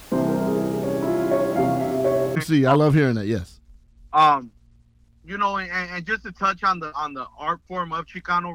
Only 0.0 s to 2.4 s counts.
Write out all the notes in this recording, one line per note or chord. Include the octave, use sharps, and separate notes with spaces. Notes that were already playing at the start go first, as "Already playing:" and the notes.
C2 C3 E3 C5
A#4
G#4
C#4
E4
F4
C#5
E2 C3 E3 F5
E5
C#5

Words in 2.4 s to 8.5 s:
MC. I love hearing that. Yes. um you know and, and just to touch on the on the art form of chicano